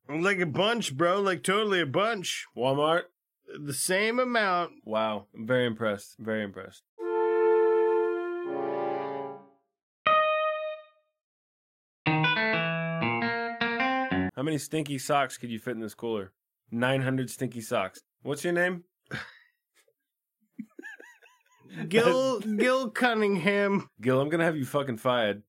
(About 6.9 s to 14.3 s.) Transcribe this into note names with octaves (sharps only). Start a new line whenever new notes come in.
F4 A4
A2 C#3 G3
D#5
D#3
B4
A3
E3
A#2
A#3
A#3
C4
F#2